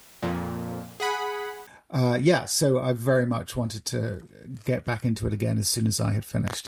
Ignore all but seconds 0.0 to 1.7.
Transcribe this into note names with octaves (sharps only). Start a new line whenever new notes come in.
F2 A#2
G#4 F#5 B5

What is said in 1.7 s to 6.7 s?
uh, yeah, so I very much wanted to get back into it again as soon as I had finished.